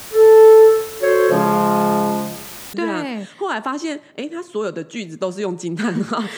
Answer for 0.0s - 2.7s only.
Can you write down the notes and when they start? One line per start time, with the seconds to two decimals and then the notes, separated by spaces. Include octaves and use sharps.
0.13 A4
1.01 F#4 A4 C5 C#5
1.30 C#3 F3 G#3 C#4 F4